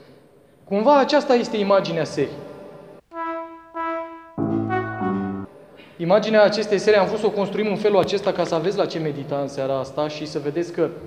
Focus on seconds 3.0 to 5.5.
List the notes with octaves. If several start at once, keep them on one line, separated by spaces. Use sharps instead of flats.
E4
E4
A1 A2
F#4
G2 F#4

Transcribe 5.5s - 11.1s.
Imaginea acestei serii am vrut să o construim în felul acesta ca să aveți la ce medita în seara asta și să vedeți că